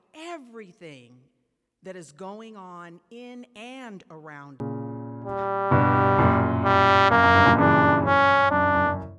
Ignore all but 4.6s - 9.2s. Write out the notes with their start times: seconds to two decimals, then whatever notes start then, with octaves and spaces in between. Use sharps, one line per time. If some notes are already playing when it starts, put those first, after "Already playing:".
Already playing: A#2 C#3
5.25 G3
5.71 G2 B2
6.18 F#2 A#2
6.65 G3
7.11 F#2 A#3
7.24 F#2
7.35 G2
7.46 F#2 A#2
7.58 C#3 E3 D4
8.05 F#2 C#4
8.51 F#2 D4
8.75 F#2
8.87 F#2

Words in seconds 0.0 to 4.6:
everything that is going on in and around